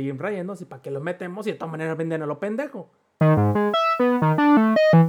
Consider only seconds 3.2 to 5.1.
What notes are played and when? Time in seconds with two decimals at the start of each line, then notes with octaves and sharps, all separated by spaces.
3.21 D#3
3.37 G#2
3.55 G#3
3.74 E5
4.00 B3
4.22 D#3
4.38 D4
4.57 A3
4.76 D#5
4.93 E3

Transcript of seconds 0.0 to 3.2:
Jim Ryan, ¿no? Si para qué lo metemos y de todas maneras venden a lo pendejo.